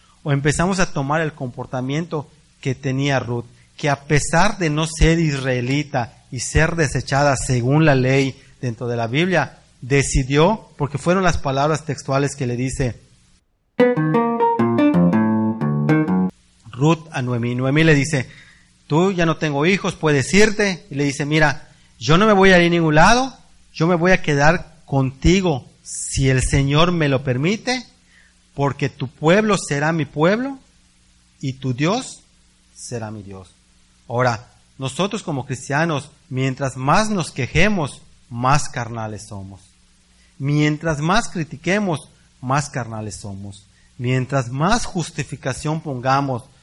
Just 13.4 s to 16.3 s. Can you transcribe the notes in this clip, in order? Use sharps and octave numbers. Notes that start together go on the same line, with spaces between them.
B3
D#3
A#3
A#4
A#2
D4
F2
A2
D2
D#3
F#2